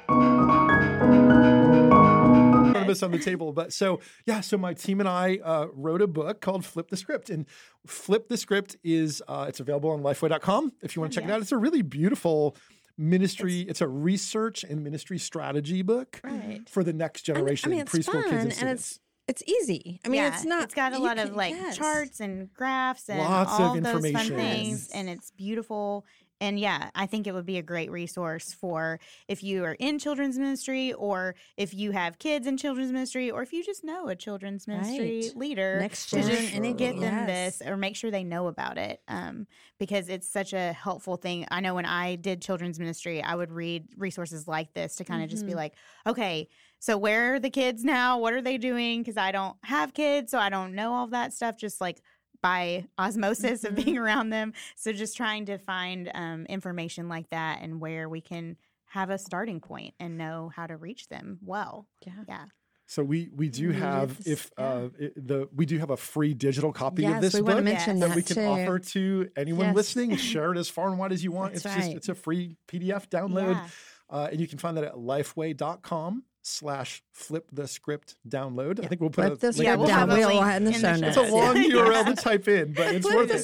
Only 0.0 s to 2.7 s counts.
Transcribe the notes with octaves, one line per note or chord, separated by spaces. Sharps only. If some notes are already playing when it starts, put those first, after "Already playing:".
C#3 B3 D#4 C#6
C#3 F#3 D#4 D#6
C#6
F#2 C#3 G#3 G#6
C#3 G#3 B3 D#4
B2 B3 D#4 F#6
D#3 B3 D#4
G#2 D#3 G#3 C#6
B2 B3 D#4
C#3 B3 D#4 D#6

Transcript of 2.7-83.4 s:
front of us on the table but so yeah so my team and I uh, wrote a book called flip the script and flip the script is uh, it's available on lifeway.com if you want to check it out it's a really beautiful ministry it's, it's, a research and ministry strategy book right. for the next generation I mean, preschool kids and, and it's it's easy. I mean, yeah, it's not. It's got a lot of like yes. charts and graphs and Lots all of those fun things, and it's beautiful. And yeah, I think it would be a great resource for if you are in children's ministry or if you have kids in children's ministry or if you just know a children's ministry right. leader Next to just sure. get them yes. this or make sure they know about it um, because it's such a helpful thing. I know when I did children's ministry, I would read resources like this to kind of mm-hmm. just be mm-hmm. like, okay, so where are the kids now? What are they doing? Because I don't have kids, so I don't know all that stuff. Just like by osmosis mm-hmm. of being around them. So just trying to find um, information like that and where we can have a starting point and know how to reach them well. Yeah. Yeah. So we we do have if uh, the we do have a free digital copy yes, of this we book that, that, we can too. offer to anyone yes. listening. Share it as far and wide as you want. That's it's right. just it's a free PDF download, yeah. uh, and you can find that at lifeway.com slash flip the script download. Yeah. I think we'll put flip a the script down. We'll in the show notes. It's a long URL to type in, but it's flip worth the it.